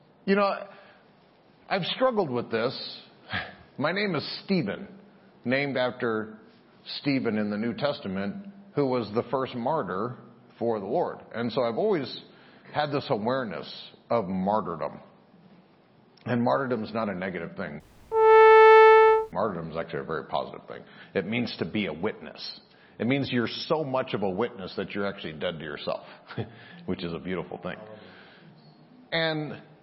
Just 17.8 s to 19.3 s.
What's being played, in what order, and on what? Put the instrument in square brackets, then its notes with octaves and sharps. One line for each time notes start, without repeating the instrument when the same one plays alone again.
[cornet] A4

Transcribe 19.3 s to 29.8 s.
Martyrdom is actually a very positive thing. It means to be a witness. It means you're so much of a witness that you're actually dead to yourself, which is a beautiful thing. And